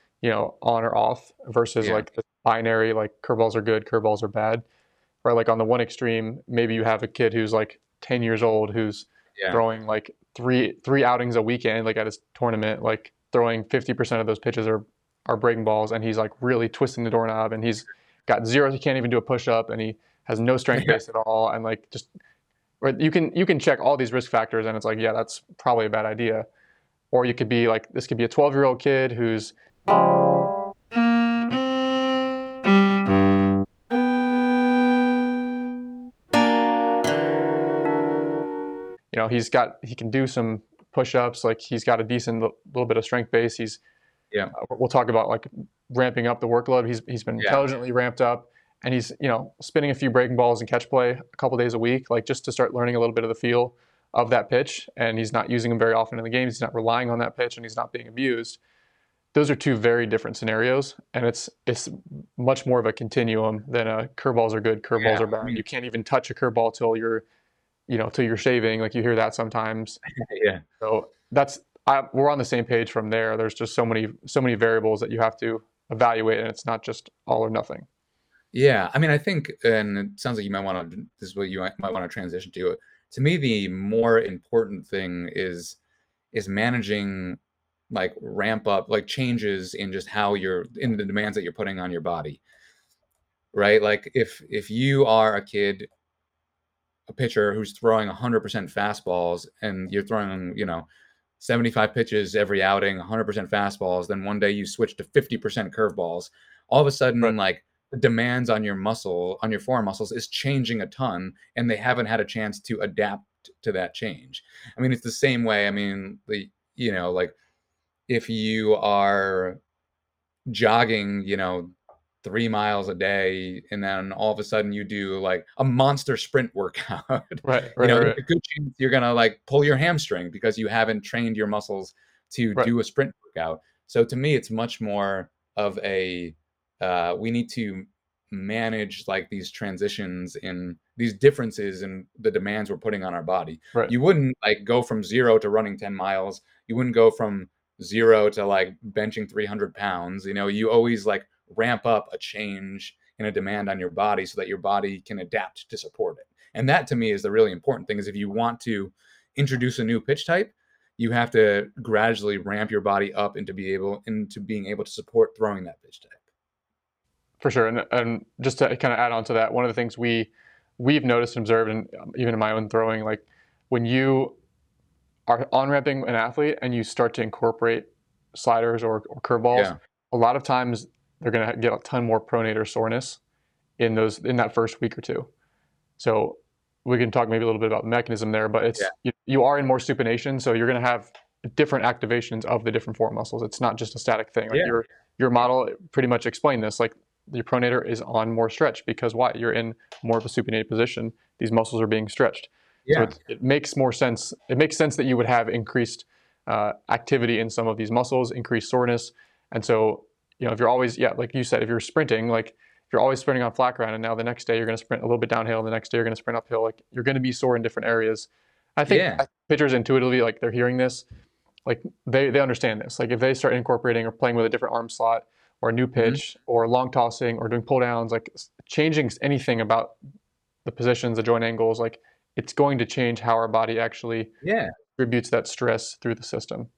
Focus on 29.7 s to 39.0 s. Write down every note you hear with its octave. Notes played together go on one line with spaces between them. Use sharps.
C#3 F3 G3 G#3 D5 F5 B5
A#3
C4
G3
G2
B3 G5
A#3 D4 F#4 A#4 D5 G#5 A#5
D3 E3
D4